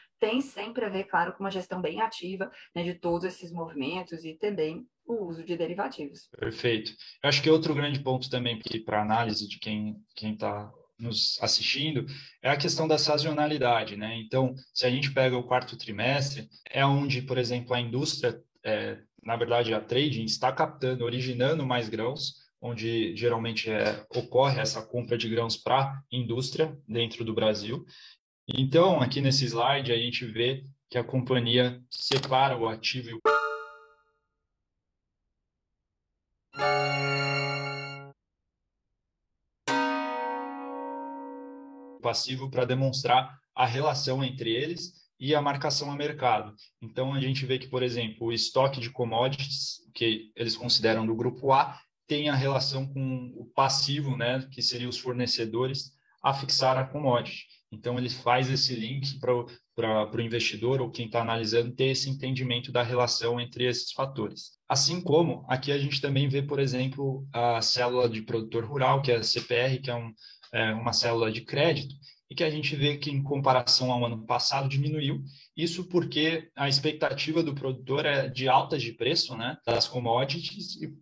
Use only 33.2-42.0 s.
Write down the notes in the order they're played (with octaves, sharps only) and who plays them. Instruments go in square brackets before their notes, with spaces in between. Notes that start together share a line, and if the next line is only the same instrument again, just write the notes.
[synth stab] A4 D5 D#6 F6
[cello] C#3 [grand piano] G#4 D5 F#5 [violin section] F6 C#7
[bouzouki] B3 C#4 D#4